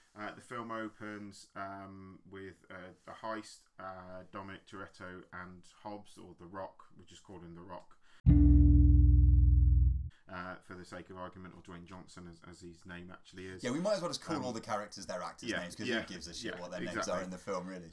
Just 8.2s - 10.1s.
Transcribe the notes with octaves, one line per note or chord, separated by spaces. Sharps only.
B1 E2 E3 D4